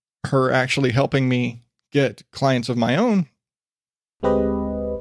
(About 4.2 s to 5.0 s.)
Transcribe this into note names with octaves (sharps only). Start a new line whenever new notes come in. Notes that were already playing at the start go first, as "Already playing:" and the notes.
D2 G#3 C4 G4 B4 D#5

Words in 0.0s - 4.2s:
her actually helping me get clients of my own